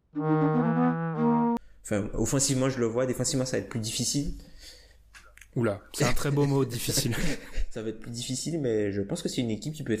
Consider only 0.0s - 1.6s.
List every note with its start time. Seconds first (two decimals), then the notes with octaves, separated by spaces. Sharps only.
0.15 D#3 D4
0.28 D#4
0.40 D4
0.53 B3
0.64 E3 A#3
0.74 B3
1.16 D#3 A#3